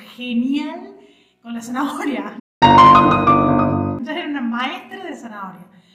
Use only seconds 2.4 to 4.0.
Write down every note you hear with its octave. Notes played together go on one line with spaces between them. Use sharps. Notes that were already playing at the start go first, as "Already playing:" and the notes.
G1 A#5
C6
G1
D#6
D#3
D#6
G1 D6
G1
D#6
G1